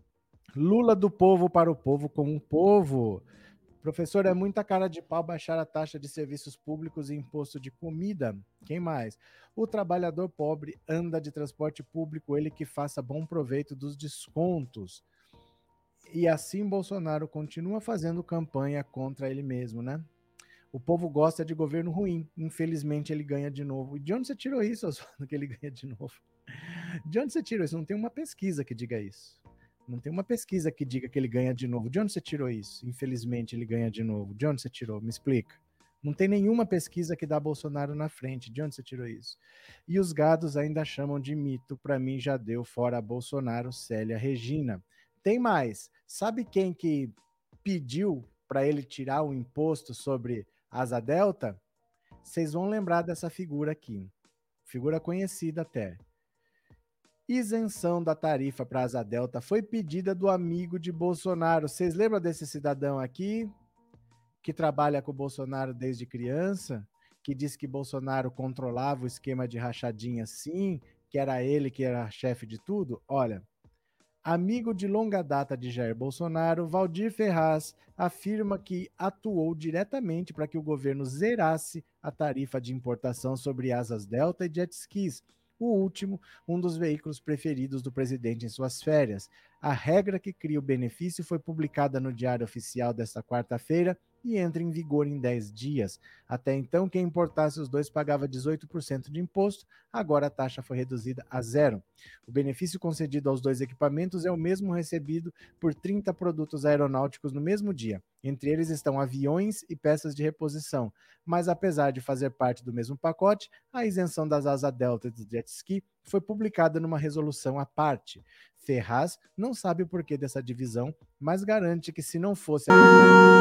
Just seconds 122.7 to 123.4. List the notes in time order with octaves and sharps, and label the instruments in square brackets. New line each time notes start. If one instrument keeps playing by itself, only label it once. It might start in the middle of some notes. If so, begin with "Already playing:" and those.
Already playing: [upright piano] F#3 [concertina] A#4
[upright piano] F#3
F#3